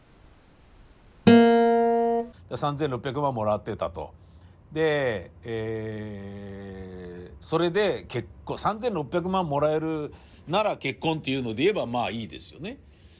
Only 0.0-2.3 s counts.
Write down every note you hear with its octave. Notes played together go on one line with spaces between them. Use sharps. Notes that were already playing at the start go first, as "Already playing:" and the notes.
A#3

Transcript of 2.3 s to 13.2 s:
?3600 万もらってたと。で、えー、それで結婚、3600万もらえる なら結婚っていうので言えばまあいいですよね。